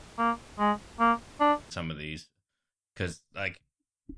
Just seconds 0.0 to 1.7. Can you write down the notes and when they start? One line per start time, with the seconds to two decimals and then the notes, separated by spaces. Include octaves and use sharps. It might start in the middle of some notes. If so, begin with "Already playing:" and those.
0.18 A#3
0.59 G#3
0.99 A#3
1.40 D4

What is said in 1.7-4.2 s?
some of these because like